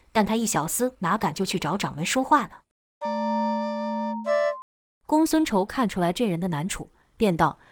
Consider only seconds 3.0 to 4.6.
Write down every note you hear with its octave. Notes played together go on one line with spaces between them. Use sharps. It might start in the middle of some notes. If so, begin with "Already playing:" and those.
A3 D5 A#5
D5 E5 C6